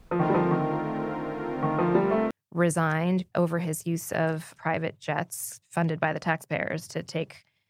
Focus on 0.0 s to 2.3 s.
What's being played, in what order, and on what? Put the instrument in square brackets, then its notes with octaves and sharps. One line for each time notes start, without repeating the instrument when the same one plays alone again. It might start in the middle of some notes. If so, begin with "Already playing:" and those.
[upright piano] F3
[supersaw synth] D3 A3 C4 F4 A#4 [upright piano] D#3
[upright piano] G3
F3
D#3
D#3
F3
G3
A3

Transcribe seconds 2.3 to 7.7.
resigned over his use of private jets funded by the taxpayers to take